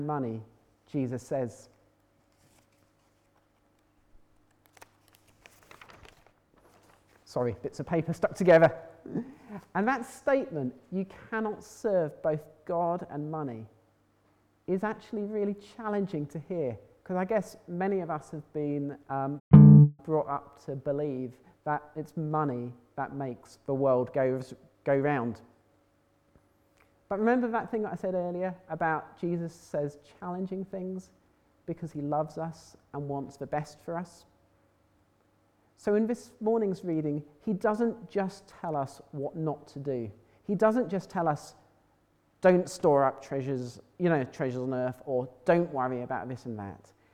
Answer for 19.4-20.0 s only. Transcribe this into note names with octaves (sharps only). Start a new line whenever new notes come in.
D3 G#3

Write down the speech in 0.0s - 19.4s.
money, Jesus says. Sorry, bits of paper stuck together. And that statement, you cannot serve both God and money, is actually really challenging to hear because I guess many of us have been um,